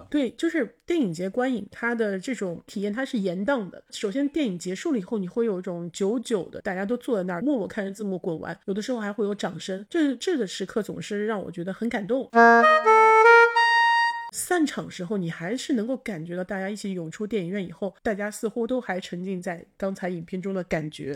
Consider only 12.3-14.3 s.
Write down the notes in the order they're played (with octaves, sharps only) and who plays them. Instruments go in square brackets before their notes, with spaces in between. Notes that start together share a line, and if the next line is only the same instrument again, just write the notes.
[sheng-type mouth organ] A#3
D#5
A4
A#4
A#5